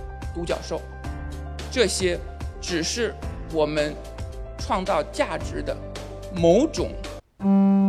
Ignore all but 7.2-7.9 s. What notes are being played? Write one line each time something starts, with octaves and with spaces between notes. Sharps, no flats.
G3